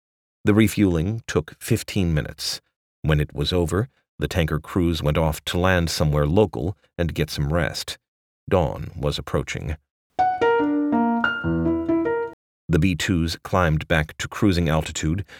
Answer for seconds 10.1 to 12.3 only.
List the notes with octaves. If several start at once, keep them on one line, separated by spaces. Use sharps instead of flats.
F#5
A#4
D4
A#3
F6
E2
E4
E4
A#4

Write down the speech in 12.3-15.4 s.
The B 2s climbed back to cruising altitude,